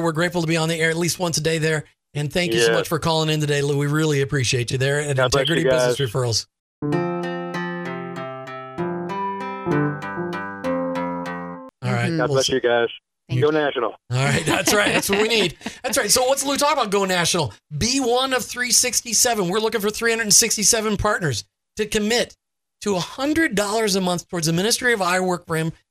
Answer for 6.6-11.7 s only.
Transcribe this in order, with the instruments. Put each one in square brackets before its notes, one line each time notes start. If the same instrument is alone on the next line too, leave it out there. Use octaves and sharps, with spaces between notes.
[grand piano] D3
[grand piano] F3 [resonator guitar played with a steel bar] C4
[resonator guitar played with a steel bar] C4
F3
C3
C3
C3
[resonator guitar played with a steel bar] G2 [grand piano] F3
[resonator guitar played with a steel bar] G3
C4
[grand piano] F3
[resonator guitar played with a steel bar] G2 [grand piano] D3
[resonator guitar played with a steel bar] G2
[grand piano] F3
[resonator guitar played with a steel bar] G2
[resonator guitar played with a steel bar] F2 [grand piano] C4
[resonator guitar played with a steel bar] F2
F2